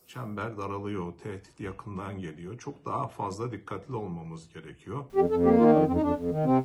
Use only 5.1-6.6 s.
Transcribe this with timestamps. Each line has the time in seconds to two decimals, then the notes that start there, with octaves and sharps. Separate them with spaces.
5.15 F2 G4
5.30 F2 A4
5.44 A#3 G4
5.58 D#3 F4
5.72 F2 D4
5.87 F2 C4
5.95 D#4
6.01 F2 D4
6.16 F2
6.30 D#3
6.44 C3 C4